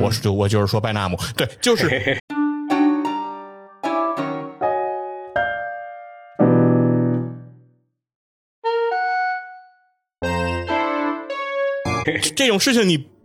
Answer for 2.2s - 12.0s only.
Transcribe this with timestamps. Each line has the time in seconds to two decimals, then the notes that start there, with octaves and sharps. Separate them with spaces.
2.30 D4
2.70 D4 D#4 F#4 C#5 F#5 G5
3.05 G3 A#5
3.83 E4 G4 C#5 D5 E5 G#5
4.17 D#3 F#3 C#4 A#4 C#5
4.61 F#4 C#5 D#5 G#5
5.36 D5 F5 G6
6.39 B2 E3 F#3 D4 G4
8.65 A#4
8.91 F#5
10.22 F2 C5 A#5 E7
10.67 D4 E4 A4 C5
11.30 C#5
11.85 F#2 A#2 D3 G#5 D6 C7